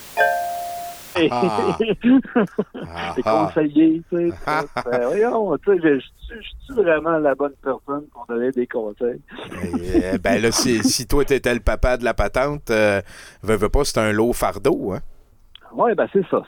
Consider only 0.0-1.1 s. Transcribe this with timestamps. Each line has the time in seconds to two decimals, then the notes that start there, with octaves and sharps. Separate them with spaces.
0.17 C#5 D#5 F5 A5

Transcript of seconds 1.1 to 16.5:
ah. et conseiller, tu sais. Voyons, tu sais, je suis vraiment la bonne personne pour donner des conseils. Eh, ben là, si, si toi t'étais le papa de la patente, euh, veux, veux pas, c'est un lot fardeau, hein? Oui, ben c'est ça.